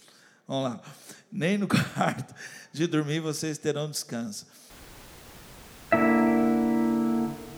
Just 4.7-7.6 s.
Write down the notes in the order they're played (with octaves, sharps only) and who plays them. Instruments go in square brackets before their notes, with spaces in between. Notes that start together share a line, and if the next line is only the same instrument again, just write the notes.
[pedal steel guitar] D3 A#3 E4 E5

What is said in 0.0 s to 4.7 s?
Vamos lá. Nem no quarto de dormir vocês terão descanso,